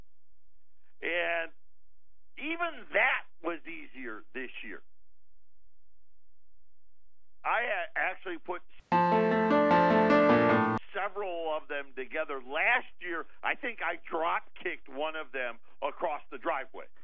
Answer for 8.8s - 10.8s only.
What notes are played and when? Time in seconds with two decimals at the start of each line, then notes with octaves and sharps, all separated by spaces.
8.92 F3
9.12 A3
9.31 A3
9.50 D4
9.71 F3
9.90 A3
10.10 D4
10.29 A#2
10.49 A2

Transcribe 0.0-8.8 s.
and even that was easier this year. I actually put